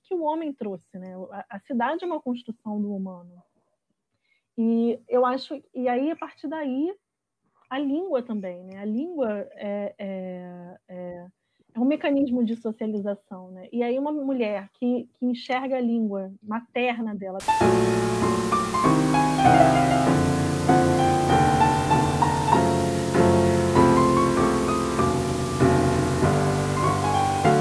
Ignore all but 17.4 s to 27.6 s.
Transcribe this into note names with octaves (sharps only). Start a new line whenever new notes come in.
A5
A#1 A#2 F#3 A3 G#5
A#1 A#2 F#3 A3 C6
D6
C6
C2 C3 D#3 C#6
G#5
G5
C2 C3 D#3 F#5
F5
E5
F5
F5
F#1 F2 D3 F3
F#1 F2 D3 F3 F#5
G5
F1 D#2 D3 G5
A5
F1 D#2 D3 A5
A#5
A5
F#2 C#3 F3 A3 A#5
F#2 C#3 F3 A3
C#2 C3 F3 A3 B5
C6
C#6
C#2 C3 F3 A3 D6
D#6
F1 D#2 C#3 F#3 D6
F1 D#2 C#3 F#3
G1 G2 D3
C6
G1 G2 D3 C#6
G#5
G5
D3 F#3 A3 F5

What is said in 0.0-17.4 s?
que o homem trouxe, né? A, a cidade é uma construção do humano. E eu acho, e aí a partir daí a língua também, né? A língua é, é, é é um mecanismo de socialização, né? E aí uma mulher que, que enxerga a língua materna dela